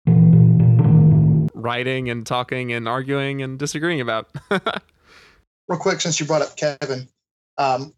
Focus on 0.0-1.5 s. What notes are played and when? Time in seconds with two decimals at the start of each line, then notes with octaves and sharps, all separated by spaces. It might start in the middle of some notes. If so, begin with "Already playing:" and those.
0.07 A#2 E3
0.33 A#2
0.60 A#2
0.79 D3
0.84 A2 D#3
1.11 A2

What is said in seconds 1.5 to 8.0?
writing and talking and arguing and disagreeing about. real quick since you brought up Kevin. Um,